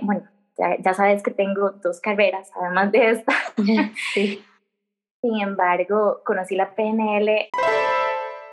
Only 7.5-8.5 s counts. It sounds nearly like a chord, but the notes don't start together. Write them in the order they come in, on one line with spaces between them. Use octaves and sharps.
B5 C5 E5 A4 D5